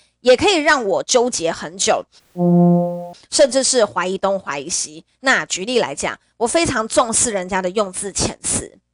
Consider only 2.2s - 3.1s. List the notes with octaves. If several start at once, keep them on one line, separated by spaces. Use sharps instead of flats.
F3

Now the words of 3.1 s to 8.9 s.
甚至是怀疑东怀疑西。那举例来讲，我非常重视人家的用字遣词，